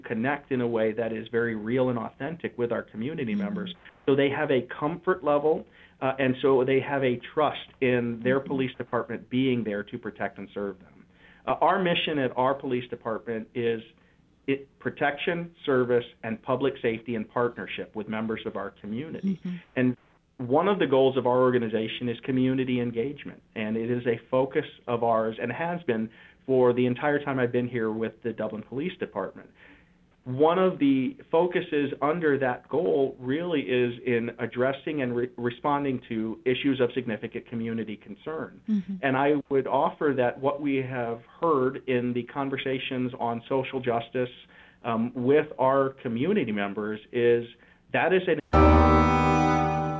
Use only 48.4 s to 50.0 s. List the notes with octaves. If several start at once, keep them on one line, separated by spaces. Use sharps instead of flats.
D#2 D3 D#3 B3 G4 D5 E6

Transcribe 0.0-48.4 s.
connect in a way that is very real and authentic with our community mm-hmm. members. So they have a comfort level, uh, and so they have a trust in their mm-hmm. police department being there to protect and serve them. Uh, our mission at our police department is it, protection, service, and public safety in partnership with members of our community. Mm-hmm. And one of the goals of our organization is community engagement, and it is a focus of ours and has been for the entire time I've been here with the Dublin Police Department one of the focuses under that goal really is in addressing and re- responding to issues of significant community concern. Mm-hmm. And I would offer that what we have heard in the conversations on social justice um, with our community members is that is an